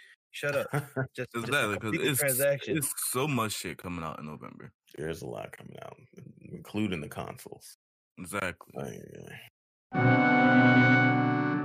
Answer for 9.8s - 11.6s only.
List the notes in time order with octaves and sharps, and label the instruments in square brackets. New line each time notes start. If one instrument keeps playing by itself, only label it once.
[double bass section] B2 C4 [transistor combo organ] D3 F#3 [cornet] F#5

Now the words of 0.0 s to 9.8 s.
Shut up. Just, just Exactly, because complete the it's, transaction. it's so much shit coming out in November. There's a lot coming out, including the consoles. Exactly. Like, yeah,